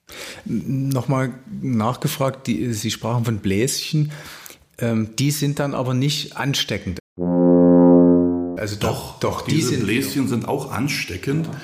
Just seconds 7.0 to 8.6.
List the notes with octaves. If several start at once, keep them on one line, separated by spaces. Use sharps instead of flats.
F2